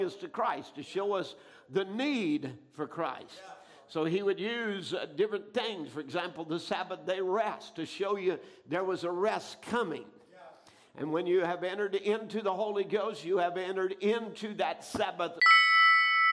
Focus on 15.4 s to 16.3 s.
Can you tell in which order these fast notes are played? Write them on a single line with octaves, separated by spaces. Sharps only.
B6 E6 C#7